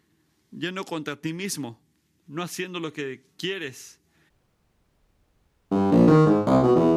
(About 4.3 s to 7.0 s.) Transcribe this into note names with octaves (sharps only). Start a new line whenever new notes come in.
G2
A#1
D#3
G#2
C2
B2
E2